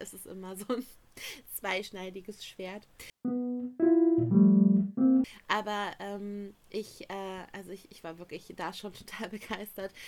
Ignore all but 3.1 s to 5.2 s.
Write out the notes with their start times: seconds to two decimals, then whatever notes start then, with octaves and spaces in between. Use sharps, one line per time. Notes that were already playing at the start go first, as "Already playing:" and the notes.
3.25 B3
3.80 E4 F4
4.18 A#2
4.30 F3 G3 A3
4.97 A#3 C4